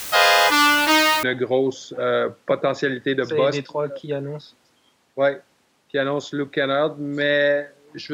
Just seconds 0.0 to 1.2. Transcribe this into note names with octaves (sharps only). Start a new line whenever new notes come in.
G#4 B4 C5 D#5 F5 G#5
D4
D#4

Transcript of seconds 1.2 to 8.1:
y a une grosse potentialité de boss. C'est les trois qui annoncent. Oui, qui annonce Luke Kennard, mais je